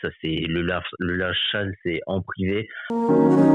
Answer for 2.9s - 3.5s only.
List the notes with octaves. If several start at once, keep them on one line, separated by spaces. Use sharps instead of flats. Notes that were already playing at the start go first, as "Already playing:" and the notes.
Already playing: A#3
D#3 F#3 C#4
F#4
F#3 C#4 D#4